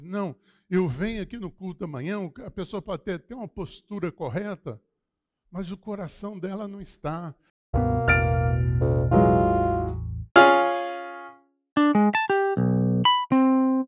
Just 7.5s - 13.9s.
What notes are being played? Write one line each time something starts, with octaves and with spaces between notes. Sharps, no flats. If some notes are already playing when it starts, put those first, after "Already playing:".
C#2 G2 B2 A#3 B3
A1 E2 F6 A6 D7
D2
E3 F#3 G#3 F4
C#4 F4 G#4 F5
D4
G#3
A5
G4
B1
B5
C4